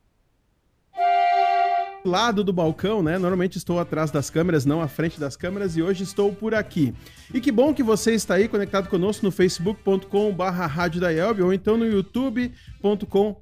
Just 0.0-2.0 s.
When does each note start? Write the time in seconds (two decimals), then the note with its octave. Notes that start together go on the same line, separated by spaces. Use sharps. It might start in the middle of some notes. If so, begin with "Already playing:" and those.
0.97 G4 F5